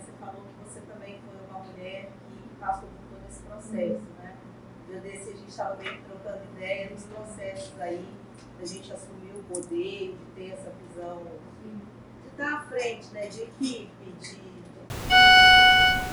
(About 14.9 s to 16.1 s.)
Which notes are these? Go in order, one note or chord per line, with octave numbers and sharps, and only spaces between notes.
F#5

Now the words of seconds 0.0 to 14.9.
Você falou que você também foi uma mulher que passou por todo esse processo, uhum. né? dia desse a gente estava meio trocando ideia nos processos aí, da gente assumir o poder, de ter essa visão, de estar à frente, né, de equipe, de